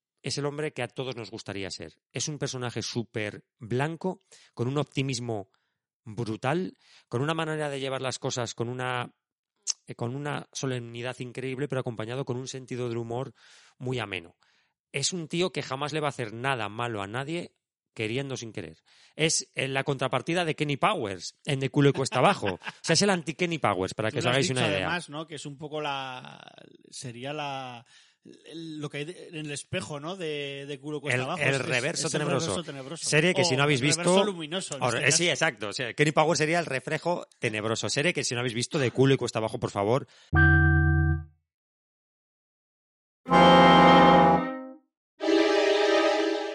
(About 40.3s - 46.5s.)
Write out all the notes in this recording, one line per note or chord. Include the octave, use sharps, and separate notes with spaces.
E2 D3 E4 F#5 D6 G6
D#2 E3 F3 C4 D#4 C6
D#4 E4 G4 G#4 D5 D#5